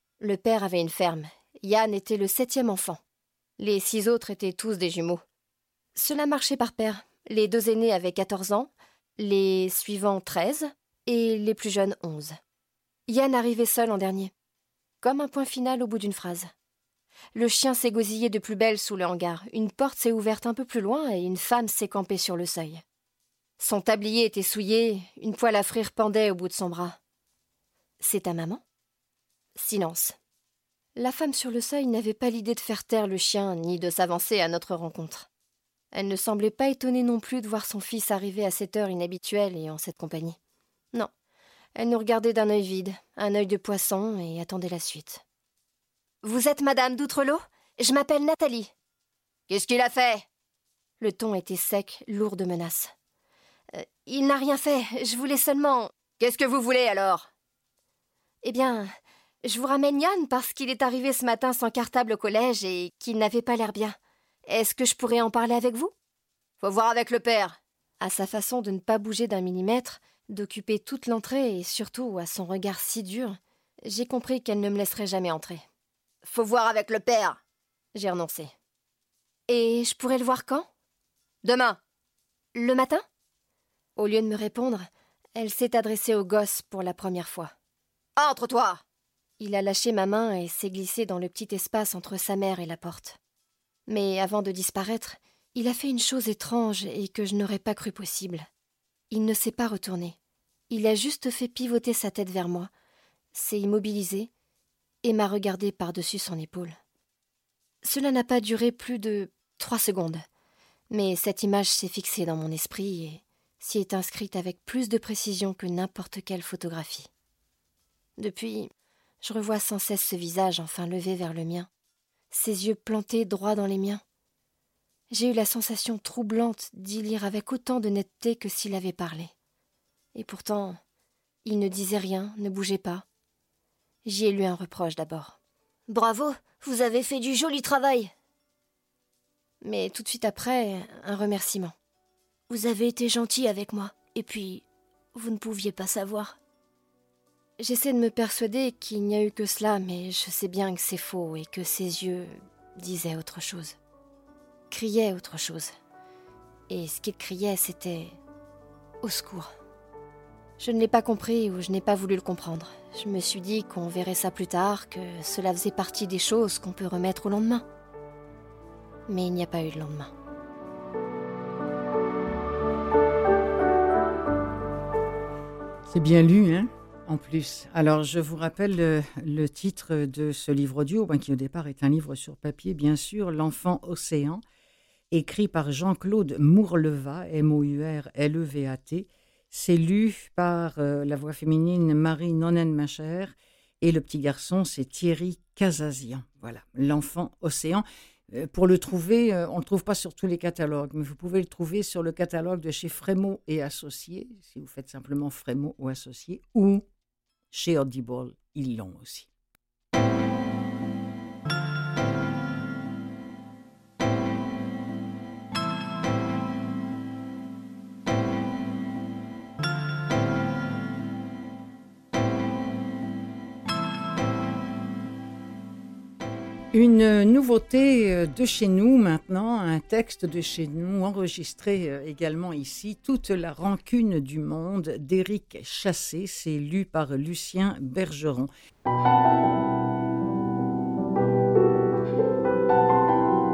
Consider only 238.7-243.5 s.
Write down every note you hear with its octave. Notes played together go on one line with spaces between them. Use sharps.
B2 G5 B5
C4 F#5 A5
E4 E5 G5
G3 E5 G5
B2
C4
E4
G3
B2
C4
E4
G3
B2 G4 B4
C4
E4 F#4 A4
G3
B2 G4 B4
C4
A4 C5
E4
G4 B4
F#3
B2 F#5 A5
C4 A5 C6
E4 G5 B5
F#3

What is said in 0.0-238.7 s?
Le père avait une ferme. Yann était le septième enfant. Les six autres étaient tous des jumeaux. Cela marchait par paire. Les deux aînés avaient quatorze ans, les suivants treize, et les plus jeunes onze. Yann arrivait seul en dernier, comme un point final au bout d'une phrase. Le chien s'est gosillé de plus belle sous le hangar, une porte s'est ouverte un peu plus loin et une femme s'est campée sur le seuil. Son tablier était souillé, une poêle à frire pendait au bout de son bras. C'est ta maman? Silence. La femme sur le seuil n'avait pas l'idée de faire taire le chien ni de s'avancer à notre rencontre. Elle ne semblait pas étonnée non plus de voir son fils arriver à cette heure inhabituelle et en cette compagnie. Non, elle nous regardait d'un œil vide, un œil de poisson, et attendait la suite. Vous êtes Madame d'Outrelot? Je m'appelle Nathalie. Qu'est-ce qu'il a fait? Le ton était sec, lourd de menaces. Euh, il n'a rien fait, je voulais seulement. Qu'est-ce que vous voulez alors Eh bien, je vous ramène Yann parce qu'il est arrivé ce matin sans cartable au collège et qu'il n'avait pas l'air bien. Est-ce que je pourrais en parler avec vous? Faut voir avec le père. À sa façon de ne pas bouger d'un millimètre, d'occuper toute l'entrée et surtout à son regard si dur, j'ai compris qu'elle ne me laisserait jamais entrer. Faut voir avec le père, j'ai renoncé. Et je pourrais le voir quand? Demain. Le matin? Au lieu de me répondre, elle s'est adressée au gosse pour la première fois. Entre-toi Il a lâché ma main et s'est glissé dans le petit espace entre sa mère et la porte. Mais avant de disparaître, il a fait une chose étrange et que je n'aurais pas cru possible. Il ne s'est pas retourné. Il a juste fait pivoter sa tête vers moi, s'est immobilisé et m'a regardé par-dessus son épaule. Cela n'a pas duré plus de trois secondes, mais cette image s'est fixée dans mon esprit et s'y est inscrite avec plus de précision que n'importe quelle photographie. Depuis, je revois sans cesse ce visage enfin levé vers le mien, ses yeux plantés droit dans les miens. J'ai eu la sensation troublante d'y lire avec autant de netteté que s'il avait parlé. Et pourtant, il ne disait rien, ne bougeait pas. J'y ai lu un reproche d'abord. Bravo, vous avez fait du joli travail. Mais tout de suite après, un remerciement. Vous avez été gentil avec moi, et puis, vous ne pouviez pas savoir. J'essaie de me persuader qu'il n'y a eu que cela, mais je sais bien que c'est faux et que ses yeux disaient autre chose. Criaient autre chose. Et ce qu'il criait, c'était au secours. Je ne l'ai pas compris ou je n'ai pas voulu le comprendre. Je me suis dit qu'on verrait ça plus tard, que cela faisait partie des choses qu'on peut remettre au lendemain. Mais il n'y a pas eu de lendemain. C'est bien lu, hein? En plus. Alors, je vous rappelle le, titre de ce livre audio, qui au départ est un livre sur papier, bien sûr, L'enfant océan, écrit par Jean-Claude Mourleva, M-O-U-R-L-E-V-A-T, c'est lu par euh, la voix féminine Marie Nonen-Macher et le petit garçon, c'est Thierry Casazian. Voilà, l'enfant océan. Euh, pour le trouver, euh, on ne le trouve pas sur tous les catalogues, mais vous pouvez le trouver sur le catalogue de chez Frémaux et Associés, si vous faites simplement Frémaux ou Associés, ou chez Audible, ils l'ont aussi. Une nouveauté euh, de chez nous maintenant, un texte de chez nous enregistré euh, également ici, Toute la rancune du monde d'Éric Chassé, c'est lu par Lucien Bergeron.